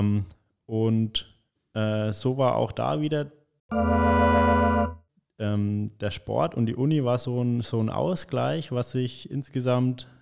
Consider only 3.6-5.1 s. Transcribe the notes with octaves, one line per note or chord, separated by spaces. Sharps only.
E2 A3 B4 D5 F5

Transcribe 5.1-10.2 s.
ähm, der Sport und die Uni war so ein, so ein Ausgleich, was sich insgesamt